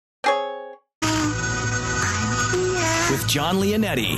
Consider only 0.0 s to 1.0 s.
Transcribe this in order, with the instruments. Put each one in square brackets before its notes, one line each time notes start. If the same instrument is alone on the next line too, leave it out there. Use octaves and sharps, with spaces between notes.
[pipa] C4 G#4 C#5